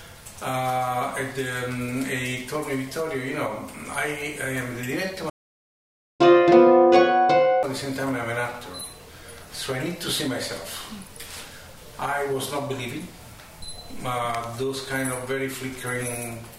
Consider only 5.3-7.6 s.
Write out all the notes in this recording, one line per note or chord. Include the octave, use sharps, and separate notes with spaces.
F4 C5 D5 D#5
F3 B3
B4 C#5 F#5 C#6
C5 F#5